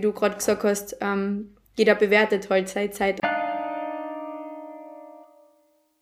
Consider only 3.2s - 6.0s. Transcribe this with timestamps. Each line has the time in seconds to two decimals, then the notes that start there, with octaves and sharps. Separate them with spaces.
3.23 D4 D#4 F5 F#6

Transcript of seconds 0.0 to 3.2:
du gerade gesagt hast, ähm, jeder bewertet halt seine Zeit